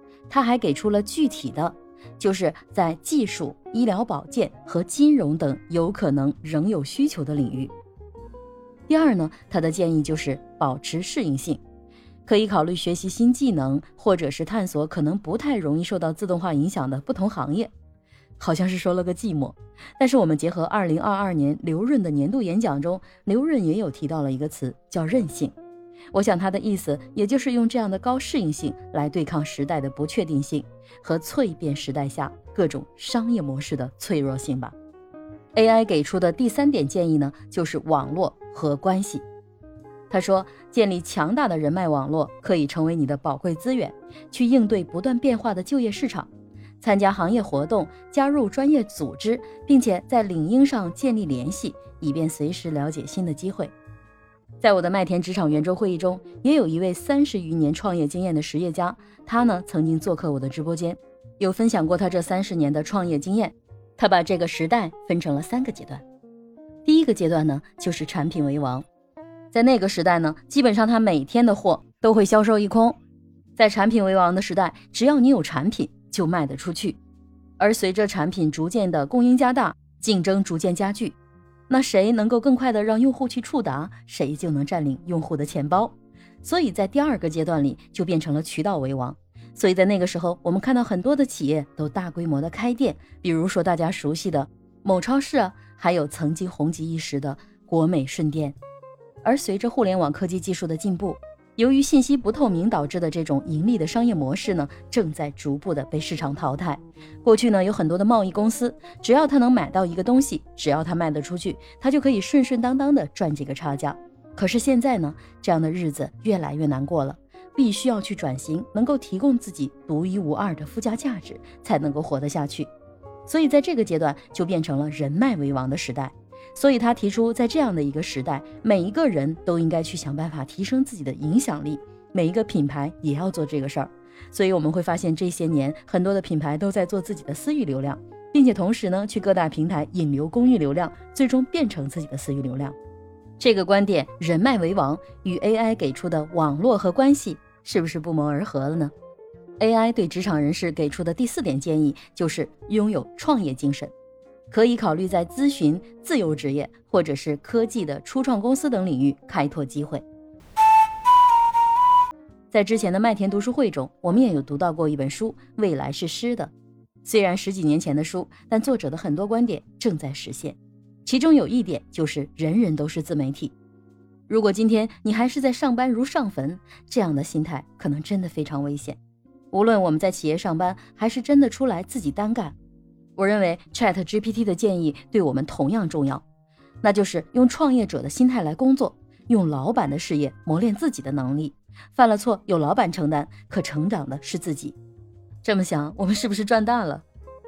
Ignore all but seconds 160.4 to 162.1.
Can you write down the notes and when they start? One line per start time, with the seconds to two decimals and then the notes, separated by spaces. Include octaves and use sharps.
160.57 A5
161.06 B5
161.29 A#5
161.53 A#5
161.76 B5